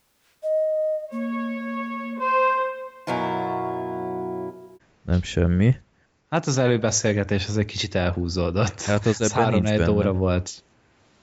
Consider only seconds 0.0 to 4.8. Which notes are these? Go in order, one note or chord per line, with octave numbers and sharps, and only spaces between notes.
D#5
A#3 C#5
C5
F#2 B2 F#3 E4 F4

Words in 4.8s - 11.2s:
nem semmi. Hát az előbeszélgetés az egy kicsit elhúzódott. Hát az Ez három óra volt.